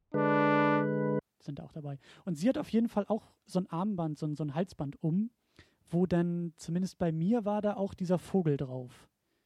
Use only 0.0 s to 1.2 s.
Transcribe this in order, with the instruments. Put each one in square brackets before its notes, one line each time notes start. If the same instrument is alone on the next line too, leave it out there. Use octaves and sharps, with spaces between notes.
[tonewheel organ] D3 G#3 B4 [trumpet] D4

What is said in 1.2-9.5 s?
sind auch dabei. Und sie hat auf jeden Fall auch so ein Armband, so ein, so ein Halsband um, wo dann, zumindest bei mir, war da auch dieser Vogel drauf